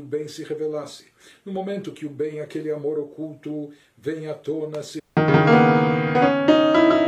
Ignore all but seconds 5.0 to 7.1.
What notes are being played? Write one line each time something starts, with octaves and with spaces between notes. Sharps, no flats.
D#3
C#3
D#3
A#3
B3
B3
C#4
D#4
E4
E4